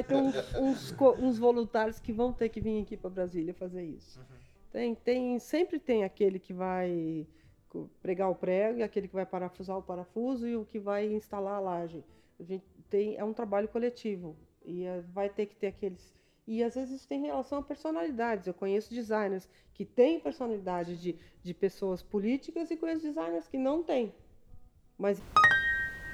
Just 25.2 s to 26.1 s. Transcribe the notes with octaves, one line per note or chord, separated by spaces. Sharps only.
D#6
A#6
G6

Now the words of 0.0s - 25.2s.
ter uns, uns, uns voluntários que vão ter que vir aqui para Brasília fazer isso. Tem, tem, sempre tem aquele que vai pregar o prego, e aquele que vai parafusar o parafuso e o que vai instalar a laje. A gente tem, é um trabalho coletivo e eh, vai ter que ter aqueles. E às vezes isso tem relação a personalidades. Eu conheço designers que têm personalidade de, de pessoas políticas e conheço designers que não têm. Mas